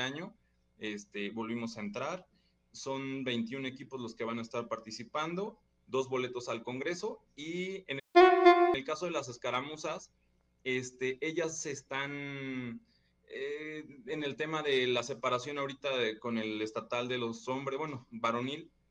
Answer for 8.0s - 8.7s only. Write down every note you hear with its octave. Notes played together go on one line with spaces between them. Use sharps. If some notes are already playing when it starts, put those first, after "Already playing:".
F4
F#4
F4